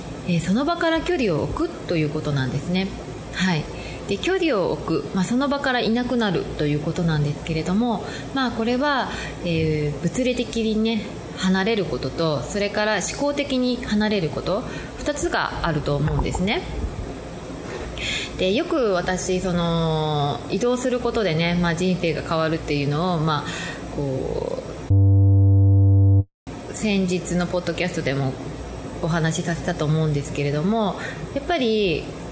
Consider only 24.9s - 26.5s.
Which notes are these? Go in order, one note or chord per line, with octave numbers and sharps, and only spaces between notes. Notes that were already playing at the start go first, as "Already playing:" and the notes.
Already playing: G2